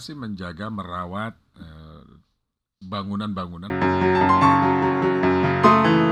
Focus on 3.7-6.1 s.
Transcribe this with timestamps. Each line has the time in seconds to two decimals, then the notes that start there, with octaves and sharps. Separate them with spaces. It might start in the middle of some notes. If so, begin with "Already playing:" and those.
Already playing: F#2 C#3 F#3
3.81 F#2
4.01 F#3
4.15 A5
4.21 F#2
4.29 C6
4.41 C#3 A5 C#6
4.62 F#3
4.82 F#3
5.02 F#3
5.23 F#2
5.43 C#3
5.63 A3 C6 D#6
5.84 E3